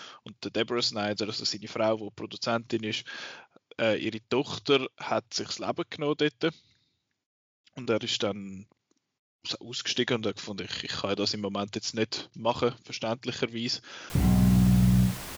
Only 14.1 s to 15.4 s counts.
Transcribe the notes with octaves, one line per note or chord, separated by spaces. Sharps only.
B1 G#2 C3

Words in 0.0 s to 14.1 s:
und der Deborah Snyder, also seine Frau, wo Produzentin ist, äh, ihre Tochter hat sich das Leben genommen dort. Und er ist dann so ausgestiegen und hat gefunden, ich, ich kann das im Moment jetzt nicht machen, verständlicherweise.